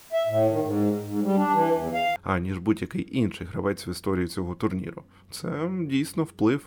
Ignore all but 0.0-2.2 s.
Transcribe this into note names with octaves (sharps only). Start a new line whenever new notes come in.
E5
A2
D#3
G#2
G#2
G3
D4
E3
E2
F5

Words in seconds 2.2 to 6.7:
ніж будь-який інший гравець в історії цього турніру. Це дійсно вплив.